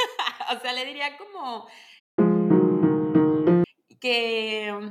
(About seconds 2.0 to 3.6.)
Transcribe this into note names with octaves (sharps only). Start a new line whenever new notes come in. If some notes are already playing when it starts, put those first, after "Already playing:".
F3 G#3
D#3 F#3
D#3
D#3
F3